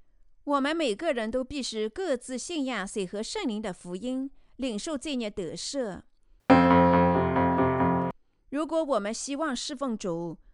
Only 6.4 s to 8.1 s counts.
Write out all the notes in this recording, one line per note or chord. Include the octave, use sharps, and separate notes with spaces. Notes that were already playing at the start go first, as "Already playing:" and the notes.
F2 C4
F2
F2
C3
F2
C3
F2